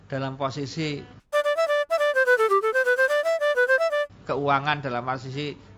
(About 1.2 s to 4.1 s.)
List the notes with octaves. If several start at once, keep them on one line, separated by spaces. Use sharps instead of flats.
D5
D5
E5
D5
E5
D5
C5
B4
A4
G4
A4
C5
B4
C5
D5
E5
D5
B4
C5
E5
D5